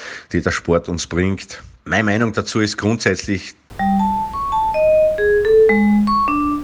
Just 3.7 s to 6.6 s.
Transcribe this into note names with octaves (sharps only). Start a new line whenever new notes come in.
G3
A5
C#6
A5
D#5
G#4
A4
G#3
C#6
D4